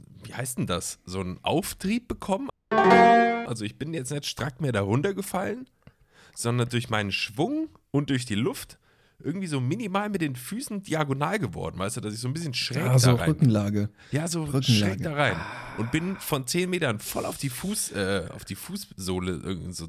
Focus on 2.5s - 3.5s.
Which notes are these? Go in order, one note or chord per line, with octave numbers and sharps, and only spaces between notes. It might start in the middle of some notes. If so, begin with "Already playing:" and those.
A3
G4
F#3
A#3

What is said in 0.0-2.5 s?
wie heißt denn das? So einen Auftrieb bekommen.